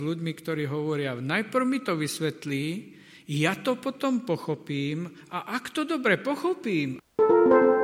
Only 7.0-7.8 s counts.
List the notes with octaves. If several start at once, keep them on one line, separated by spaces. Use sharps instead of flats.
A4
F4 A#4
C4
A4 C5
C4